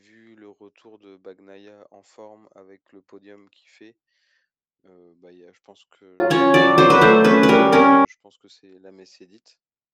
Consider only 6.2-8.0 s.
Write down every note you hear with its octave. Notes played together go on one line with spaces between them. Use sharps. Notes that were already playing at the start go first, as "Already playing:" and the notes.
Already playing: F#3 F4
C#4 C#5
F#3 D5
F#3 C5
B4
A3 C5
C#4 B4
B4
G3 A#4
C#4 A#4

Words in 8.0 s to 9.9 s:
je pense que c'est la messe est dite.